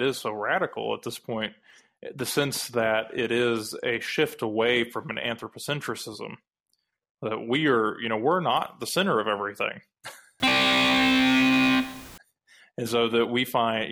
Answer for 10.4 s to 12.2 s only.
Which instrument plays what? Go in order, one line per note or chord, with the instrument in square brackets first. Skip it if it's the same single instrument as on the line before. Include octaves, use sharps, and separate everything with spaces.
[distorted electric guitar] C4 D5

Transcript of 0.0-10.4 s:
is so radical at this point. The sense that it is a shift away from an anthropocentrism. That we are, you know, we're not the center of everything.